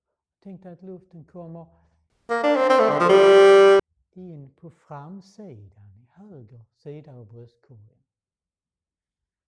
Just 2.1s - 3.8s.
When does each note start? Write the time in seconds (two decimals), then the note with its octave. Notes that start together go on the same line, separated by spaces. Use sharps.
2.30 A#3
2.44 D4
2.56 C4
2.70 C4
2.79 A3
2.90 D3
3.00 F3
3.09 G3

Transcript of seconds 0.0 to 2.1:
Tänk dig att luften kommer